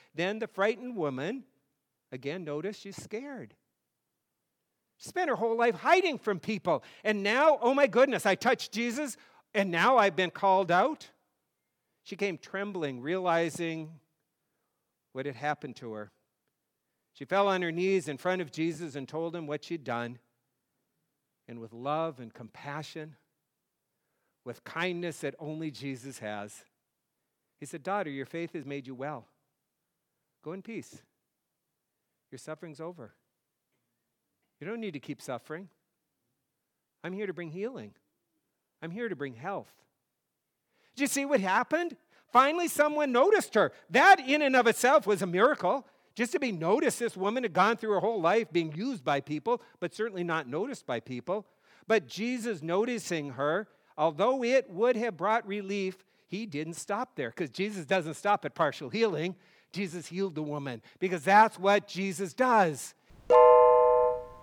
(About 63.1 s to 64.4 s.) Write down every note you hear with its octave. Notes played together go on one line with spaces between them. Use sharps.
B4 D#5 A5 C6